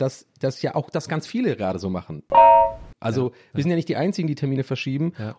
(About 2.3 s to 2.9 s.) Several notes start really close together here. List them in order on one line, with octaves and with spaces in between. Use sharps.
C#5 A#5 E5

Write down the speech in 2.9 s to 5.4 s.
Also wir sind ja nicht die einzigen, die Termine verschieben Ja.